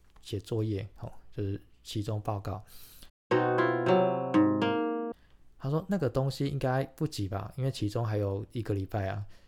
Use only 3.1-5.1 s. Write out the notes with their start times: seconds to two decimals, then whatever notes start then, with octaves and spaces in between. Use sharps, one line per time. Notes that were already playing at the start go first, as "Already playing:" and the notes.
3.31 B2 C4 D#4 F#4
3.58 E4 F4
3.86 C3 F#3
4.34 G#2
4.62 A#3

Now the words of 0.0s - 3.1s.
写作业，哦，就是期中报告。”